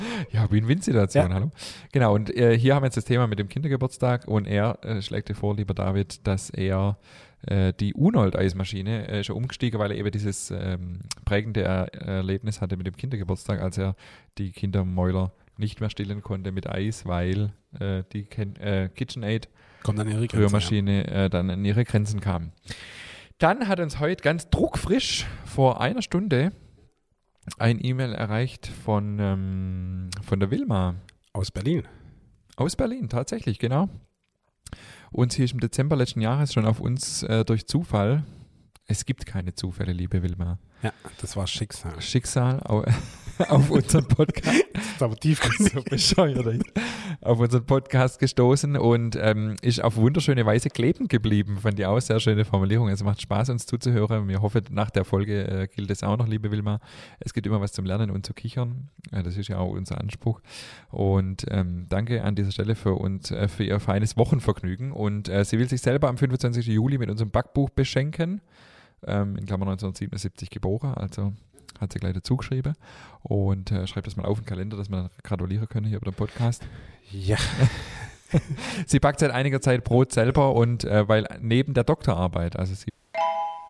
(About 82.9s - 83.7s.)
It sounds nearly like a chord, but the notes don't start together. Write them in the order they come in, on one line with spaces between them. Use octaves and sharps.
E5 G#5 B5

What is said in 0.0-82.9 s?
Ja, Win-Win-Situation, Ja. hallo. Genau, und äh, hier haben wir jetzt das Thema mit dem Kindergeburtstag und er äh, schlägt dir vor, lieber David, dass er äh, die Unold-Eismaschine äh, schon umgestiegen, weil er eben dieses ähm, prägende er Erlebnis hatte mit dem Kindergeburtstag, als er die Kindermäuler nicht mehr stillen konnte mit Eis, weil äh, die Ken äh, KitchenAid Kommt dann ihre Grenze, Rührmaschine äh, dann an ihre Grenzen kam. Dann hat uns heute ganz druckfrisch vor einer Stunde ein E-Mail erreicht von, ähm, von der Wilma Ja. Aus Berlin. aus Berlin, tatsächlich, genau. Und sie ist im Dezember letzten Jahres schon auf uns äh, durch Zufall. Es gibt keine Zufälle, liebe Wilma. Ja, das war Schicksal. Schicksal au, auf unseren Podcast. Aber tiefgründig. so bescheuert. auf unseren Podcast gestoßen und ähm, ist auf wunderschöne Weise kleben geblieben. Fand ich auch sehr schöne Formulierung. Es macht Spaß, uns zuzuhören. Wir hoffen, nach der Folge äh, gilt es auch noch, liebe Wilma. Es gibt immer was zum Lernen und zu kichern. Äh, das ist ja auch unser Anspruch. Und ähm, danke an dieser Stelle für uns, äh, für ihr feines Wochenvergnügen. Und äh, sie will sich selber am 25. Juli mit unserem Backbuch beschenken. Ähm, in Klammer 1977 geboren, also hat sie gleich dazu geschrieben und äh, schreibt das mal auf den Kalender, dass wir dann gratulieren können hier über den Podcast. Ja. Sie backt seit einiger Zeit Brot selber und äh, weil neben der Doktorarbeit, also sie